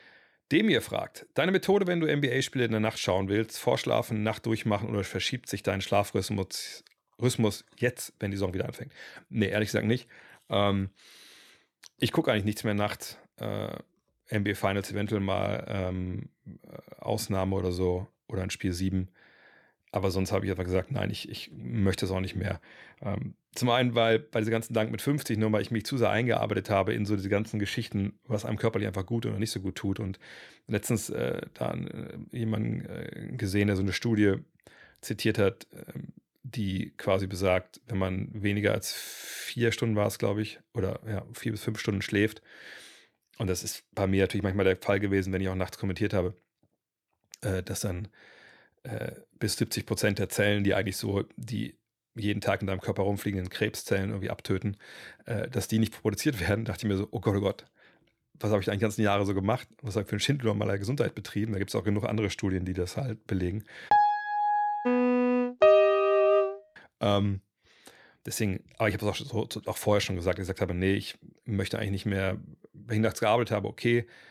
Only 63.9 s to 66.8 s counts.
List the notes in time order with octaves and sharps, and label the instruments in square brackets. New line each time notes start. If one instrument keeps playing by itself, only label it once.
[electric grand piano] G#5
[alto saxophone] B3
[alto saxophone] G4 [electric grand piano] D#5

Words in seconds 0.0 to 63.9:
Dem hier fragt, deine Methode, wenn du NBA-Spiele in der Nacht schauen willst, vorschlafen, Nacht durchmachen oder verschiebt sich dein Schlafrhythmus Rhythmus jetzt, wenn die Saison wieder anfängt? Nee, ehrlich gesagt nicht. Ähm, ich gucke eigentlich nichts mehr nachts. Äh, NBA Finals eventuell mal ähm, Ausnahme oder so oder ein Spiel 7. Aber sonst habe ich einfach gesagt, nein, ich, ich möchte es auch nicht mehr. Ähm, zum einen, weil bei diese ganzen Dank mit 50, nur weil ich mich zu sehr eingearbeitet habe in so diese ganzen Geschichten, was einem körperlich einfach gut oder nicht so gut tut. Und letztens äh, da äh, jemanden äh, gesehen, der so eine Studie zitiert hat, äh, die quasi besagt, wenn man weniger als vier Stunden war es, glaube ich, oder ja, vier bis fünf Stunden schläft, und das ist bei mir natürlich manchmal der Fall gewesen, wenn ich auch nachts kommentiert habe, äh, dass dann äh, bis 70 Prozent der Zellen, die eigentlich so die jeden Tag in deinem Körper rumfliegenden Krebszellen irgendwie abtöten, äh, dass die nicht produziert werden, dachte ich mir so, oh Gott, oh Gott, was habe ich eigentlich die ganzen Jahre so gemacht? Was habe ich für ein Schindler meiner Gesundheit betrieben? Da gibt es auch genug andere Studien, die das halt belegen.